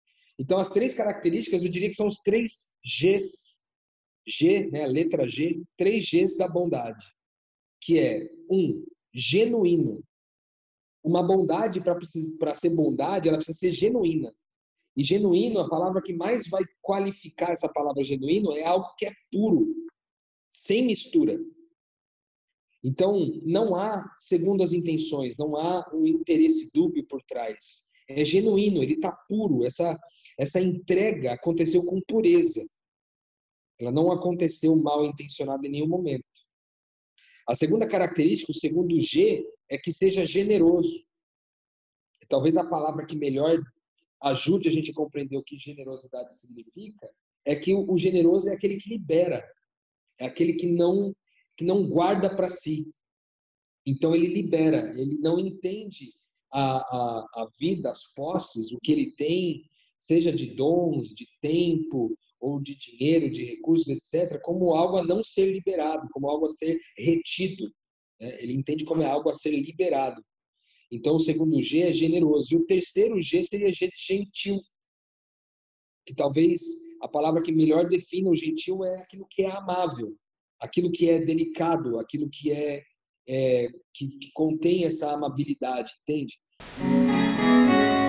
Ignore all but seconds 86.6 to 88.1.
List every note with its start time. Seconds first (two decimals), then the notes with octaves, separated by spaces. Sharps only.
86.77 C#3 F#3 B3
87.07 C#3 F#3 A3 G#4
87.36 E3 G#3 B3 G#4
87.67 A2 G#3 C#4 F#4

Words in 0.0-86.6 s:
Então, as três características, eu diria que são os três Gs, G, né, letra G, três Gs da bondade, que é um, genuíno. Uma bondade, para ser bondade, ela precisa ser genuína. E genuíno, a palavra que mais vai qualificar essa palavra genuíno é algo que é puro, sem mistura. Então, não há segundas intenções, não há um interesse dúbio por trás. É genuíno, ele está puro. Essa, essa entrega aconteceu com pureza. Ela não aconteceu mal intencionada em nenhum momento. A segunda característica, o segundo G, é que seja generoso. Talvez a palavra que melhor ajude a gente a compreender o que generosidade significa é que o generoso é aquele que libera, é aquele que não que não guarda para si. Então ele libera, ele não entende a, a, a vida, as posses, o que ele tem, seja de dons, de tempo, ou de dinheiro, de recursos, etc., como algo a não ser liberado, como algo a ser retido. Né? Ele entende como é algo a ser liberado. Então, o segundo G é generoso. E o terceiro G seria gentil. Que talvez a palavra que melhor define o gentil é aquilo que é amável, aquilo que é delicado, aquilo que é, é que, que contém essa amabilidade, entende?